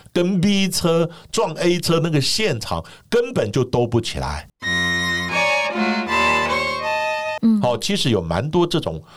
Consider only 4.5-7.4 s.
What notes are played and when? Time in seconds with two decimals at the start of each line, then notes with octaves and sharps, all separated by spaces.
4.63 F2 C6 A#6
5.30 C#5 D5 G#5 A#5
5.72 F#3 G#3 A3 F4
6.08 D#2 A#2 A5 B5 C6
6.48 C5 C#5 C#6
6.80 D#5 A5